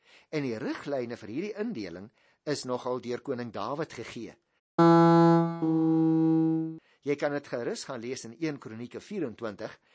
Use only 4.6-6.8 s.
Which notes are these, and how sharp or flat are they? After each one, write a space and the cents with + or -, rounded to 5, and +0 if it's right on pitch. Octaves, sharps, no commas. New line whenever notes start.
E3 +30
E3 -40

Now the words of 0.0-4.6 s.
En die riglyne vir hierdie indeling is nogal deur koning Dawid gegee.